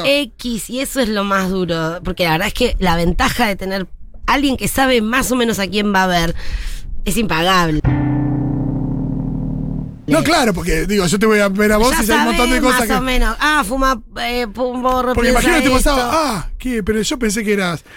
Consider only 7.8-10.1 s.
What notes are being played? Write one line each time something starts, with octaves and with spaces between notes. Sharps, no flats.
D#1 C3 D4